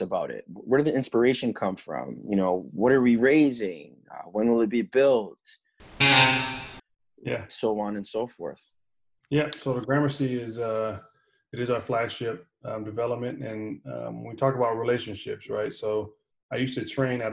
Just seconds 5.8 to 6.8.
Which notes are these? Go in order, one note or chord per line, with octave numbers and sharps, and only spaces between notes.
C#3
C3